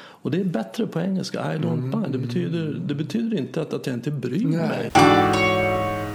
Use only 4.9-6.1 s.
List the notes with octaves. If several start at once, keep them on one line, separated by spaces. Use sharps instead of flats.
G#2 D3 E3 D4 F#4 G5 D6
C#5